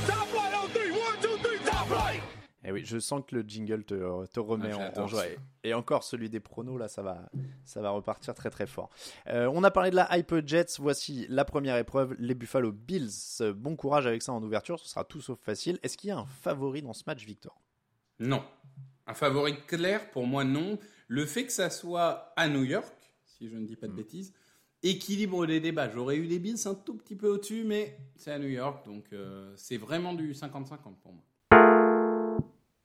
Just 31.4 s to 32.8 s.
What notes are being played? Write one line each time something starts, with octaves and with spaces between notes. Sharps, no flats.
A3 F4 G#4 A#4 F#5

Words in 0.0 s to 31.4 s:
Top on three, one, two, three, top! Eh oui, je sens que le jingle te, te remet Ah, en, joie. Et encore celui des pronos, là, ça va, ça va repartir très très fort. Euh, on a parlé de la Hype Jets. Voici la première épreuve, les Buffalo Bills. Bon courage avec ça en ouverture, ce sera tout sauf facile. Est-ce qu'il y a un favori dans ce match, Victor? Non. Un favori clair, pour moi, non. Le fait que ça soit à New York, si je ne dis pas de bêtises, équilibre les débats. J'aurais eu les Bills un tout petit peu au-dessus, mais c'est à New York, donc euh, c'est vraiment du 50-50 pour moi.